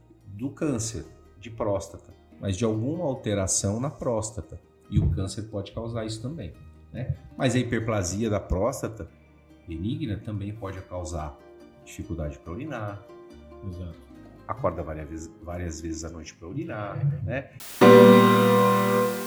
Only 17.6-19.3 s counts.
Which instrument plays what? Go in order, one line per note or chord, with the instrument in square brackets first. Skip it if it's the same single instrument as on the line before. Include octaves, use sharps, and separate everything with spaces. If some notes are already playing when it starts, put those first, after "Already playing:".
[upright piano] A#2 G3 B3